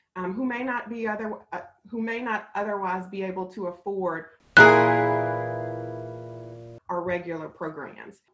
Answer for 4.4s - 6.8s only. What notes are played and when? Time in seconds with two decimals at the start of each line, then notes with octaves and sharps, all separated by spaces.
4.57 A#2 E3 E4 G#4 A#4 F#6